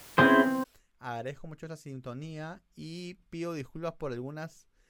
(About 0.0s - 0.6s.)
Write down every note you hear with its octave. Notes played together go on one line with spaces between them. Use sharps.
C4 C#4 E4 G#4 C5